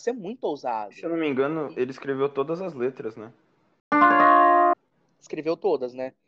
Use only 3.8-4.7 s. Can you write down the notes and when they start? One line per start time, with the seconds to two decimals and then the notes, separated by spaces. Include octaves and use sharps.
3.92 D4
4.01 F4
4.10 C#5
4.20 D#5